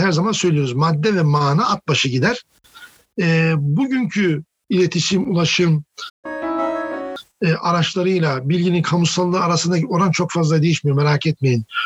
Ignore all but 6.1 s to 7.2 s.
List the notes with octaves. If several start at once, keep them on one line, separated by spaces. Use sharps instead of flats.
D#4 C#5
C#4 E4
D#4 E5
C#5
C#4 F#4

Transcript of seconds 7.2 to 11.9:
e, araçlarıyla bilginin kamusallığı arasındaki oran çok fazla değişmiyor merak etmeyin.